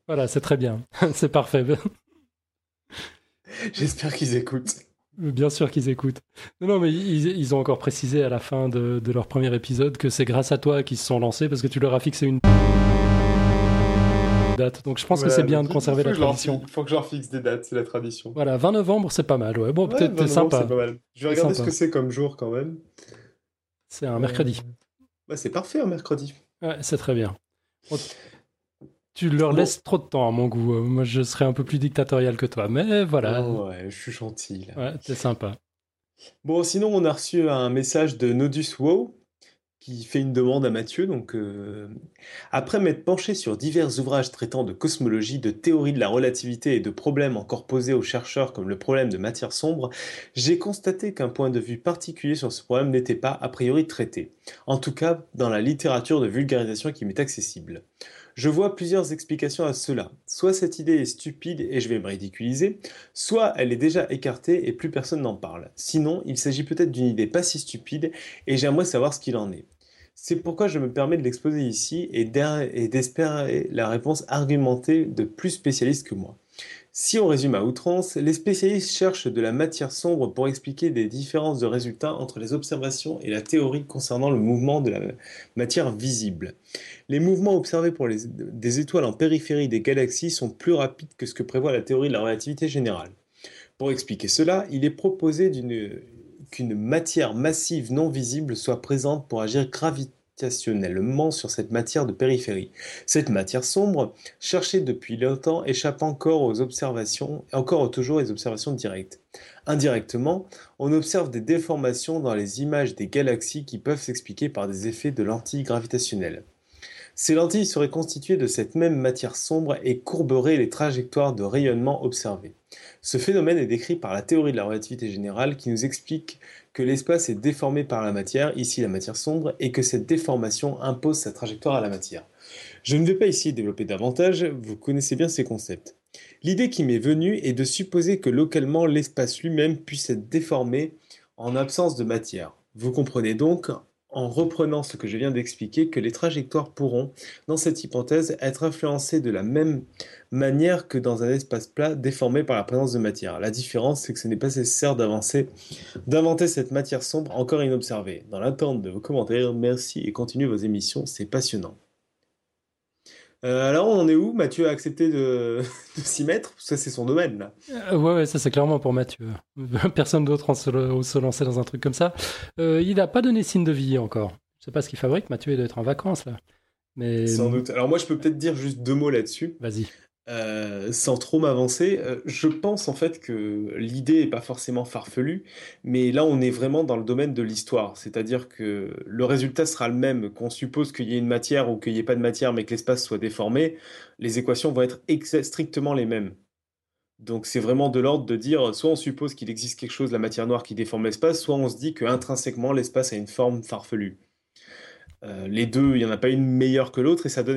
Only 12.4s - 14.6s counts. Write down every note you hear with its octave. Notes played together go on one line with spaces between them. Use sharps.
G1 G#2 G3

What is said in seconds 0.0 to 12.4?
Voilà, c'est très bien. c'est parfait. J'espère qu'ils écoutent. Bien sûr qu'ils écoutent. Non, non, mais ils, ont encore précisé à la fin de, leur premier épisode que c'est grâce à toi qu'ils se sont lancés parce que tu leur as fixé une